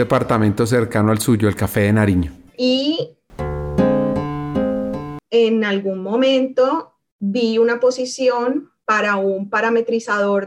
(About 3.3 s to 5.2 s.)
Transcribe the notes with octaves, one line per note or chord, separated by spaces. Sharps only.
D2
D3 G#3 C4
D3
G#3 C4
D3